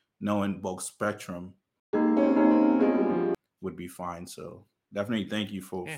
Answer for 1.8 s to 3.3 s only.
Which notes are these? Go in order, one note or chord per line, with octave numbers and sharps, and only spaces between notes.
G#3 A#3 D#4 G4
C#4
C4
A#3 C#4 D#4 G4
C4
G#3 B3 D4 F4 G#4
G3
F3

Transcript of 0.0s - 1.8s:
knowing both spectrum